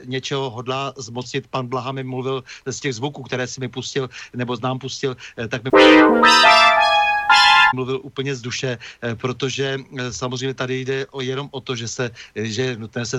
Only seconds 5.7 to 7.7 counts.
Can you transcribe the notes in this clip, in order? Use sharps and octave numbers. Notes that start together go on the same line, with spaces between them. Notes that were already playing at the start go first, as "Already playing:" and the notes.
D#4 G4 A4 B4 C5
A#3
A#5 B5 D#6 E6 G6 A6
E5 F5 A5 D6 A6
G#5
G#5 A5 B5 C6 F6 A6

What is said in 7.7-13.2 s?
mluvil úplně z duše, eh, protože eh, samozřejmě tady jde o, jenom o to, že, se, že je nutné se